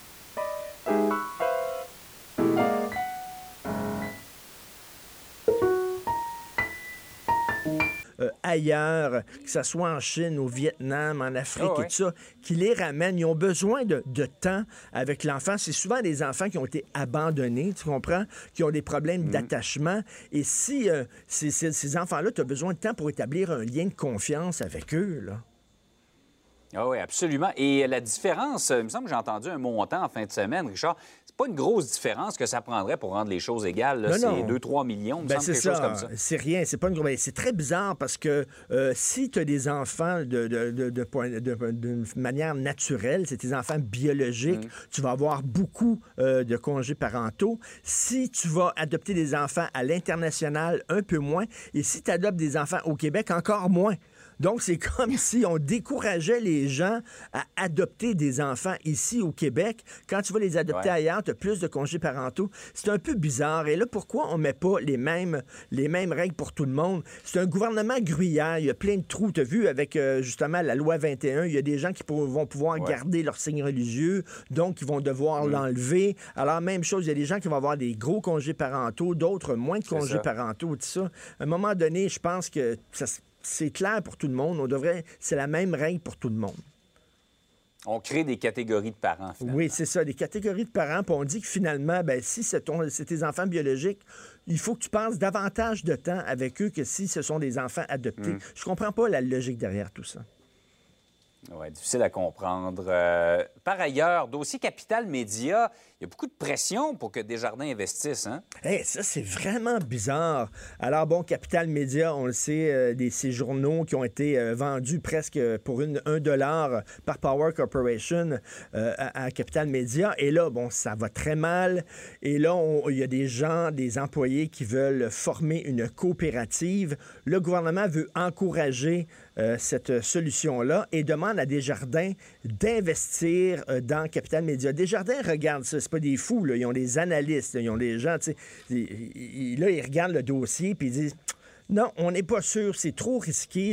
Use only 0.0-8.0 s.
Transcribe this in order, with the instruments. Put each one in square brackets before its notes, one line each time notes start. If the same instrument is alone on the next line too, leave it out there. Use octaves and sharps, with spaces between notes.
[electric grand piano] D5 D#5 B5
G#3 D#4 G4 G#4 B4 E5
B5 C#6 E6 F#6
B4 C5 E5 F5 C#6
[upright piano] B2 E3 G#3 A3 E4 G4
G#3 A#3 D5 D#5 F5 F#5
F#5 B6
F#1 G#2
B6
[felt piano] A#4
F#4
A#5
B6
A#5
A6
D#3
D7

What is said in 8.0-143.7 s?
euh, ailleurs, que ce soit en Chine, au Vietnam, en Afrique Ah ouais. et tout ça, qui les ramènent, ils ont besoin de, de temps avec l'enfant. C'est souvent des enfants qui ont été abandonnés, tu comprends, qui ont des problèmes Mhm. d'attachement. Et si euh, ces, ces- ces enfants-là, tu as besoin de temps pour établir un lien de confiance avec eux, là? Ah oui, absolument. Et la différence, euh, il me semble que j'ai entendu un montant en fin de semaine, Richard. Pas une grosse différence que ça prendrait pour rendre les choses égales. C'est non. 2-3 millions, Ben, c'est quelque chose ça. comme ça. C'est rien. C'est pas une grosse. C'est très bizarre parce que euh, si tu as des enfants de, de, de, de point- de- d'une manière naturelle, c'est tes enfants biologiques, Mm. tu vas avoir beaucoup euh, de congés parentaux. Si tu vas adopter des enfants à l'international, un peu moins. Et si tu adoptes des enfants au Québec, encore moins. Donc, c'est comme si on décourageait les gens à adopter des enfants ici au Québec. Quand tu vas les adopter Ouais. ailleurs, tu as plus de congés parentaux. C'est un peu bizarre. Et là, pourquoi on met pas les mêmes, les mêmes règles pour tout le monde? C'est un gouvernement gruyère. Il y a plein de trous. Tu as vu avec euh, justement la loi 21, il y a des gens qui pour- vont pouvoir Ouais. garder leur signe religieux, donc ils vont devoir l'enlever. Alors, même chose, il y a des gens qui vont avoir des gros congés parentaux, d'autres moins de congés parentaux, tout ça. À un moment donné, je pense que ça c'est clair pour tout le monde. On devrait, c'est la même règle pour tout le monde. On crée des catégories de parents, finalement. Oui, c'est ça, des catégories de parents. Puis on dit que finalement, ben, si c'est, ton- c'est tes enfants biologiques, il faut que tu passes davantage de temps avec eux que si ce sont des enfants adoptés. Mm. Je comprends pas la logique derrière tout ça. Ouais, difficile à comprendre. Euh, par ailleurs, dossier Capital Média, il y a beaucoup de pression pour que Desjardins investissent. Hein? Hey, ça, c'est vraiment bizarre. Alors, bon, Capital Média, on le sait, euh, des, ces journaux qui ont été euh, vendus presque pour une, un dollar par Power Corporation à, à Capital Média. Et là, bon, ça va très mal. Et là, il y a des gens, des employés qui veulent former une coopérative. Le gouvernement veut encourager cette solution-là et demande à Desjardins d'investir euh, dans Capital Média. Desjardins regarde ça, c'est pas des fous, ils ont des analystes, ils ont des gens, là, ils regardent le dossier puis ils disent non, on n'est pas sûr, c'est trop risqué.